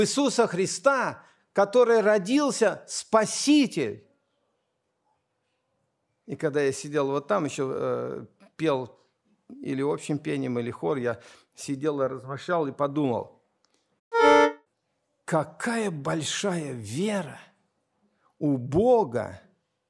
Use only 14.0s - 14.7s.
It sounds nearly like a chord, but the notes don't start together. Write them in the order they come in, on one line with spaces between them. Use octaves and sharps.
A#4 A4 D4